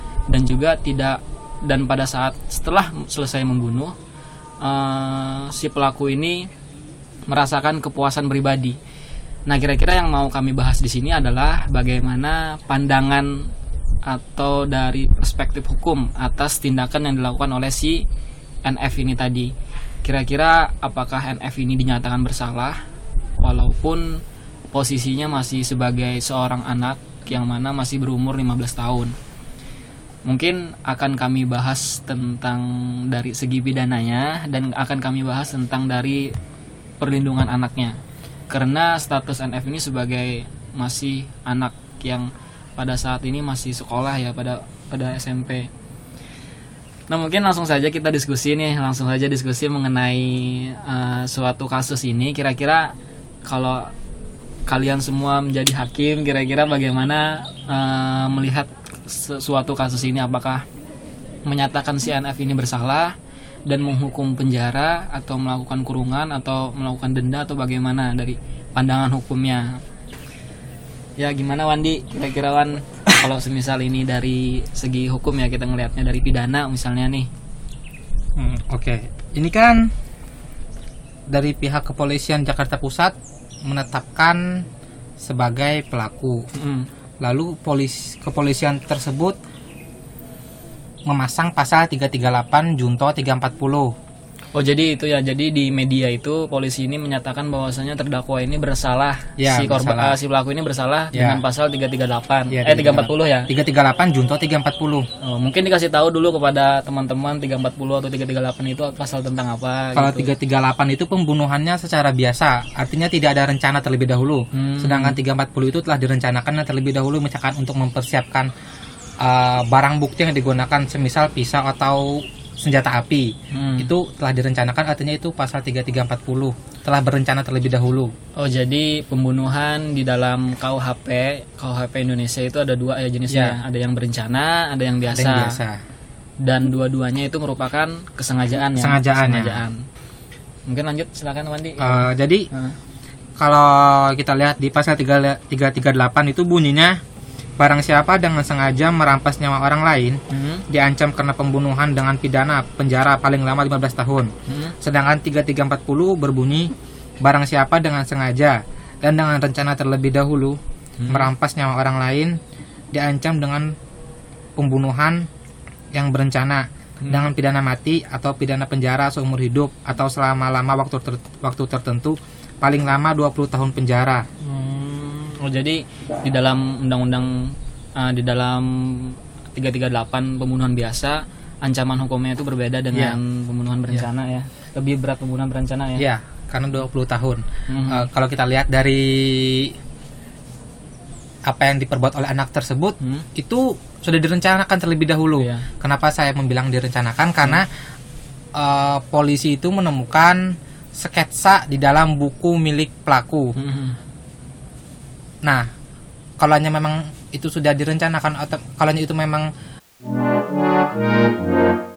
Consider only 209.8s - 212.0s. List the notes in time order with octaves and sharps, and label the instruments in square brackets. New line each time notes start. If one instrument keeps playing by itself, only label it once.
[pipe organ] B2 G#3 D4
D3 F#3 D4 G#4
A#2 G#3 D#4 A#4
F#2 F3 A#3 D#4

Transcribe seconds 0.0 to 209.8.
dan juga tidak dan pada saat setelah selesai membunuh uh, si pelaku ini merasakan kepuasan pribadi. Nah, kira-kira yang mau kami bahas di sini adalah bagaimana pandangan atau dari perspektif hukum atas tindakan yang dilakukan oleh si NF ini tadi. Kira-kira apakah NF ini dinyatakan bersalah walaupun posisinya masih sebagai seorang anak yang mana masih berumur 15 tahun mungkin akan kami bahas tentang dari segi pidananya dan akan kami bahas tentang dari perlindungan anaknya karena status NF ini sebagai masih anak yang pada saat ini masih sekolah ya pada pada SMP. Nah mungkin langsung saja kita diskusi nih langsung saja diskusi mengenai uh, suatu kasus ini kira-kira kalau kalian semua menjadi hakim kira-kira bagaimana uh, melihat suatu kasus ini apakah menyatakan si NF ini bersalah dan menghukum penjara atau melakukan kurungan atau melakukan denda atau bagaimana dari pandangan hukumnya? Ya gimana Wandi? Kira-kira Wan kalau semisal ini dari segi hukum ya kita ngelihatnya dari pidana misalnya nih. Hmm, oke. Okay. ini kan dari pihak kepolisian Jakarta Pusat menetapkan sebagai pelaku. Hmm Lalu polis kepolisian tersebut memasang pasal 338 Junto 340 Oh jadi itu ya. Jadi di media itu polisi ini menyatakan bahwasanya terdakwa ini bersalah. Ya, si korban uh, si pelaku ini bersalah ya. dengan pasal 338 ya, eh 340 ya? 338 junto 340 oh, mungkin dikasih tahu dulu kepada teman-teman 340 atau 338 itu pasal tentang apa kalau gitu. 338 itu pembunuhannya secara biasa. Artinya tidak ada rencana terlebih dahulu. Hmm. sedangkan 340 itu telah direncanakan terlebih dahulu misalkan untuk mempersiapkan uh, barang bukti yang digunakan semisal pisau atau senjata api hmm. itu telah direncanakan artinya itu pasal 3340 telah berencana terlebih dahulu. Oh jadi pembunuhan di dalam KUHP KUHP Indonesia itu ada dua ya jenisnya ya. ada yang berencana ada yang biasa. Ada yang biasa. Dan dua-duanya itu merupakan kesengajaan ya. Kesengajaan. Kesengajaan. Ya. Mungkin lanjut silakan Wandi. Uh, jadi uh. kalau kita lihat di pasal 338 itu bunyinya Barang siapa dengan sengaja merampas nyawa orang lain hmm. diancam karena pembunuhan dengan pidana penjara paling lama 15 tahun. Hmm. Sedangkan 3340 berbunyi barang siapa dengan sengaja dan dengan rencana terlebih dahulu hmm. merampas nyawa orang lain diancam dengan pembunuhan yang berencana hmm. dengan pidana mati atau pidana penjara seumur hidup atau selama-lama waktu ter waktu tertentu paling lama 20 tahun penjara. Hmm Oh jadi di dalam undang-undang uh, di dalam 338 pembunuhan biasa ancaman hukumnya itu berbeda dengan yeah. pembunuhan berencana yeah. ya. Lebih berat pembunuhan berencana ya. Iya, yeah, karena 20 tahun. Mm-hmm. Uh, kalau kita lihat dari apa yang diperbuat oleh anak tersebut hmm. itu sudah direncanakan terlebih dahulu. Yeah. Kenapa saya membilang direncanakan? Karena hmm. uh, polisi itu menemukan sketsa di dalam buku milik pelaku. Hmm Nah, kalau hanya memang itu sudah direncanakan atau kalau itu memang